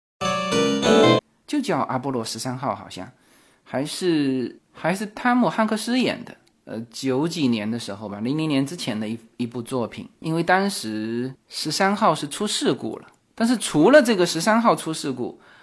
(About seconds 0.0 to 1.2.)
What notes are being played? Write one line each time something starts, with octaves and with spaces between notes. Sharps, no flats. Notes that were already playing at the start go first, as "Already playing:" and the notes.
F#3 C#5 D5
C#2 A#4 B4
D#1 A3 B3 C#4 D4
B2 E3 C5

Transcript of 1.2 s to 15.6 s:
就叫《阿波罗十三号》，好像还是还是汤姆汉克斯演的。呃，九几年的时候吧，零零年之前的一一部作品。因为当时十三号是出事故了，但是除了这个十三号出事故，